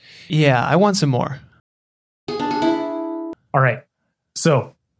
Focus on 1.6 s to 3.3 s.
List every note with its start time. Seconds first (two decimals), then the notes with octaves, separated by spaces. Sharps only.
2.28 G#4
2.39 D4
2.51 G#4
2.62 E4